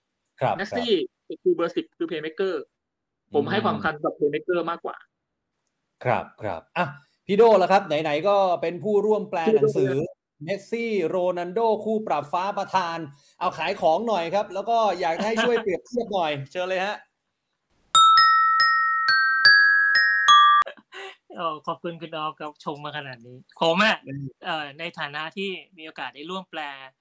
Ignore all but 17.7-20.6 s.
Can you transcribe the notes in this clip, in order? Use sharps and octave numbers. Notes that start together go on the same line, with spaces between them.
E6
A#6
A#6
G6
G#6
A#6
D6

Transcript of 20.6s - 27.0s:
โอ้ขอบคุณคุณออฟครับชมมาขนาดนี้ผมอะเอ่อในฐานะที่มีโอกาสได้ร่วมแปล